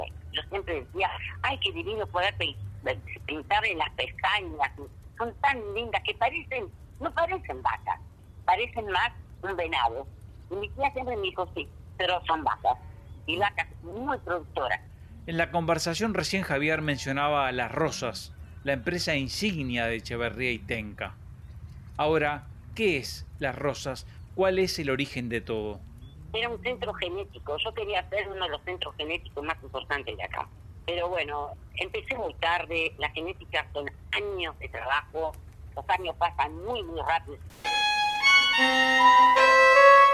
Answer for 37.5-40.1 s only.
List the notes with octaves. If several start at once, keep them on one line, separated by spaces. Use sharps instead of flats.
G#5
C#6 F#6
C4 A#5
B5
C5 E5
C#5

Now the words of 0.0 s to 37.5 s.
Yo siempre decía, ay, qué divino poder pintarle las pestañas, son tan lindas que parecen, no parecen vacas, parecen más un venado. Y mi tía siempre me dijo, sí, pero son vacas. Y vacas muy productoras. En la conversación recién Javier mencionaba a Las Rosas, la empresa insignia de Echeverría y Tenca. Ahora, ¿Qué es Las Rosas? ¿Cuál es el origen de todo? Era un centro genético. Yo quería ser uno de los centros genéticos más importantes de acá. Pero bueno, empecé muy tarde. La genética son años de trabajo. Los años pasan muy, muy rápido.